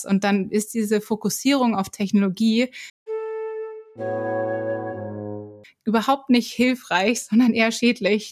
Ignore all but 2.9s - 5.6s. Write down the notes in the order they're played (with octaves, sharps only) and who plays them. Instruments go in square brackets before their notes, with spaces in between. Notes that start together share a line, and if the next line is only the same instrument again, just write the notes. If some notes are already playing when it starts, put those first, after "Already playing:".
[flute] A4
[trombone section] A2 B3 F#4 [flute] C#5
[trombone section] G#2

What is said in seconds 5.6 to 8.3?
überhaupt nicht hilfreich, sondern eher schädlich.